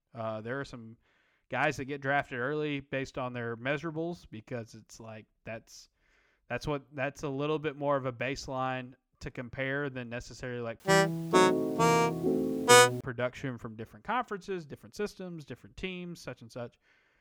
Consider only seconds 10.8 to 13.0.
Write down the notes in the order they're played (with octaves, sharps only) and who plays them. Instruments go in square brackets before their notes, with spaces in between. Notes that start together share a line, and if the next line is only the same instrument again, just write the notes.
[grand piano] E3 [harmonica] G3
[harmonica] F#3 [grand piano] A3 C4 D#4 F#4
[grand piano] E3 [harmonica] A#3
[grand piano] A3 C4 D#4 F#4
[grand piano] B2 [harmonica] B3